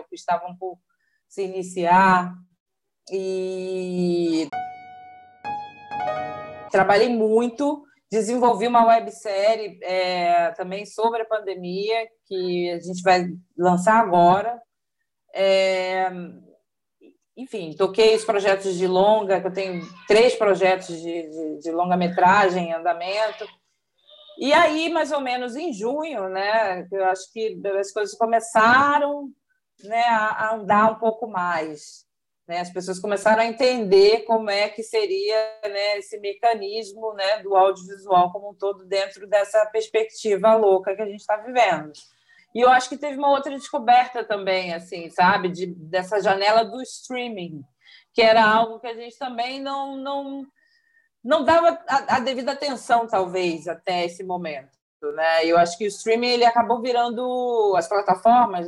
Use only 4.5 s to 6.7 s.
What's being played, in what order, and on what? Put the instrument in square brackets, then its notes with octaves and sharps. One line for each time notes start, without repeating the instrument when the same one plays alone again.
[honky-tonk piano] F#5
G#5
G#5
F#5
D#5
F#5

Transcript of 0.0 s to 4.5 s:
que estavam por se iniciar. E